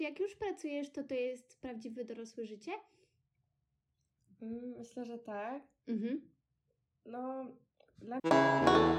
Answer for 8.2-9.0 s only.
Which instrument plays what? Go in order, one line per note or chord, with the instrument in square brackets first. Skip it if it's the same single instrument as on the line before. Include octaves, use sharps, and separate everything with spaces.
[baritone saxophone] E3
[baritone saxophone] C#3 [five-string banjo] E4
[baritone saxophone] E2
[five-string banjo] F#4
A4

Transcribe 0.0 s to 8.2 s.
jak już pracujesz, to to jest prawdziwe dorosłe życie? Mm, myślę, że tak. Mhm. No, dla